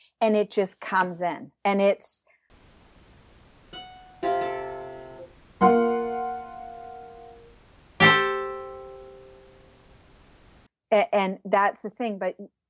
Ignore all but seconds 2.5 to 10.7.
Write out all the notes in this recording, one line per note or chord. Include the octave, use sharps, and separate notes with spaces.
F#5
C3 F4 G4
A4
A#3 F4 F#5 C6
G4 A4 C5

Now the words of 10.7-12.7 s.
and that's the thing but